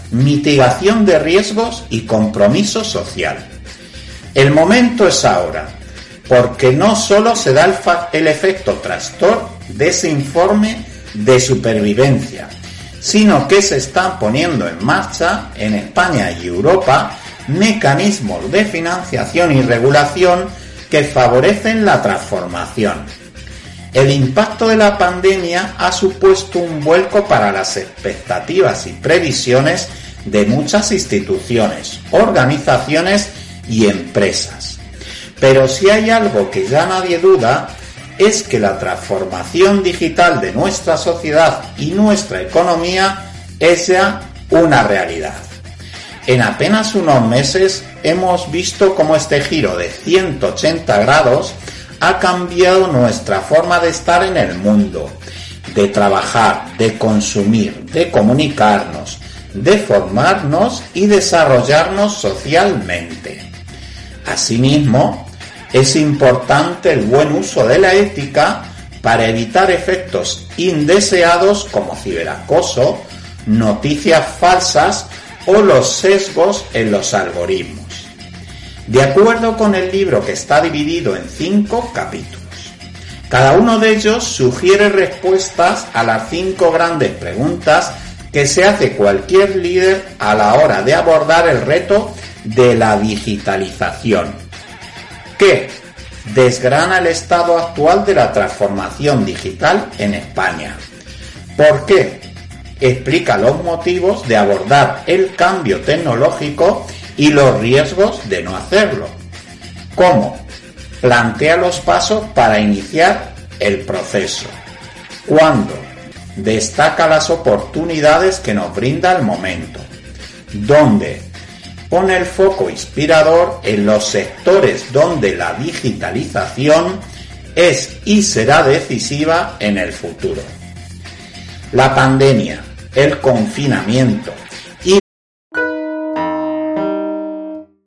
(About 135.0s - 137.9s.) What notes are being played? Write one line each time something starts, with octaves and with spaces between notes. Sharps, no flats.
D#4 B4 F#6
F2
G3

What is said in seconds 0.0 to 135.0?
mitigación de riesgos y compromiso social. El momento es ahora, porque no solo se da el, efecto trastor de ese informe de supervivencia, sino que se están poniendo en marcha en España y Europa mecanismos de financiación y regulación que favorecen la transformación el impacto de la pandemia ha supuesto un vuelco para las expectativas y previsiones de muchas instituciones, organizaciones y empresas. Pero si hay algo que ya nadie duda, es que la transformación digital de nuestra sociedad y nuestra economía es ya una realidad. En apenas unos meses hemos visto cómo este giro de 180 grados ha cambiado nuestra forma de estar en el mundo, de trabajar, de consumir, de comunicarnos, de formarnos y desarrollarnos socialmente. Asimismo, es importante el buen uso de la ética para evitar efectos indeseados como ciberacoso, noticias falsas o los sesgos en los algoritmos de acuerdo con el libro que está dividido en cinco capítulos. Cada uno de ellos sugiere respuestas a las cinco grandes preguntas que se hace cualquier líder a la hora de abordar el reto de la digitalización. ¿Qué? Desgrana el estado actual de la transformación digital en España. ¿Por qué? Explica los motivos de abordar el cambio tecnológico y los riesgos de no hacerlo. ¿Cómo? Plantea los pasos para iniciar el proceso. ¿Cuándo? Destaca las oportunidades que nos brinda el momento. ¿Dónde? Pone el foco inspirador en los sectores donde la digitalización es y será decisiva en el futuro. La pandemia, el confinamiento y